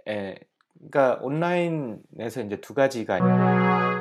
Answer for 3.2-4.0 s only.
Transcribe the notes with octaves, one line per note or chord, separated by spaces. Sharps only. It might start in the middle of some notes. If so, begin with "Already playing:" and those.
Already playing: B2 F#3
G#4